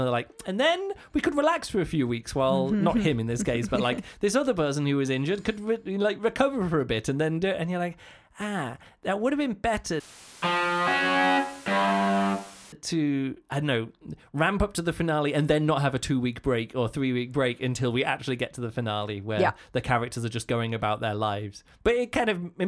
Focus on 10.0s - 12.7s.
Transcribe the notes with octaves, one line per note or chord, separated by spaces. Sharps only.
F3
C#4 F#4
G2